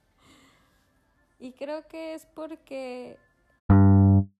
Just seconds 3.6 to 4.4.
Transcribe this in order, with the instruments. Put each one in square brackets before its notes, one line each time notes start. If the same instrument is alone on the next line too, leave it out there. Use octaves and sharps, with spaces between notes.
[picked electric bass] G2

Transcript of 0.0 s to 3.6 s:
y creo que es porque